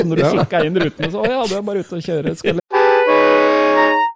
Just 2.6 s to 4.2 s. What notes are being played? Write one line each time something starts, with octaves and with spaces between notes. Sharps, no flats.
G4 G#4 B4 A5
D#4 G#4 C#5
A#5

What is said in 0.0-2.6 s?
Når du kikka inn rutene, så å ja, du er bare ute og kjører, skal